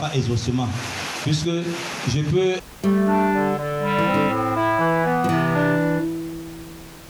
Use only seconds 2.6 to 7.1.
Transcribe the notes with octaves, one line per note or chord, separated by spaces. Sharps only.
G3 A3
D4
D3
D3
G3
E3
C4
D3
A2
E4
E3
B3
F3
C3 E3
D4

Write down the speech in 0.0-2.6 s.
pas exaucement. Puisque je peux